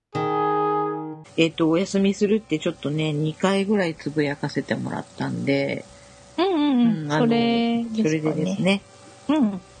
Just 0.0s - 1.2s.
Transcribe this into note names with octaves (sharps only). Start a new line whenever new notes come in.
D#3 G#4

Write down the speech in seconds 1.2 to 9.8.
えっ、と、お休みするってちょっとね、2回ぐらいつぶやかせてもらったんで、うんうんうん。うんそれそれですかね。でですね。うん。